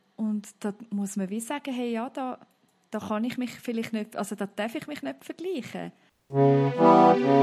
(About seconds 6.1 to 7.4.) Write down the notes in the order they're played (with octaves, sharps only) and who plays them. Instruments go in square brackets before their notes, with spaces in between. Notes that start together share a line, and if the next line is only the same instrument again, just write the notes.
[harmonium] C#3 [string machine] B3
[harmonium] E3 G3 B3 [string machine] G4
[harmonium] C#3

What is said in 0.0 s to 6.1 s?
Und da muss man wie sagen, hey, ja, da, da kann ich mich vielleicht nicht, also da darf ich mich nicht vergleichen.